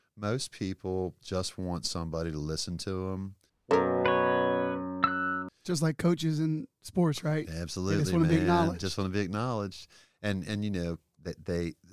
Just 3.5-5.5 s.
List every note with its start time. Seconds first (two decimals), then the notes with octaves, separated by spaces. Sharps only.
3.71 F#2 B2 A4 A#4
4.06 B4 C#5
5.04 E6 F#6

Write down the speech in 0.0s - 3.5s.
most people just want somebody to listen to them.